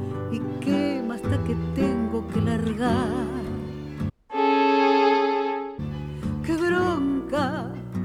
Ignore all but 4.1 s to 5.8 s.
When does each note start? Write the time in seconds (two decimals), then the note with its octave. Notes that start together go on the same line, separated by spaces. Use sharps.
4.34 C#4 G#4 A4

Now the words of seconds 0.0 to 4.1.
y quema hasta que tengo que largar